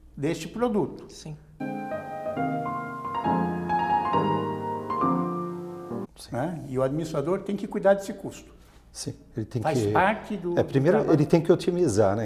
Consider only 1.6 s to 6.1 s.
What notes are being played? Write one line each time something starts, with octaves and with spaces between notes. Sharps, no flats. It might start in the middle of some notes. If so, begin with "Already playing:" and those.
Already playing: D3 G#3 C4 G5
D#5
D#5
C3 D#3 A#3 F5
C6
C6
A#5
F2 D3 F3 G#3 C4 G#5
G#5
A#5
G#5
C6
G#2 D#3 G3 A#3 A#5
C6
D3 F3 C4 D6
A#2 G3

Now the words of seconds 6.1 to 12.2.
Né? E o administrador tem que cuidar desse custo. Sim, ele tem Faz que. parte do. É, primeiro, do ele tem que otimizar, né?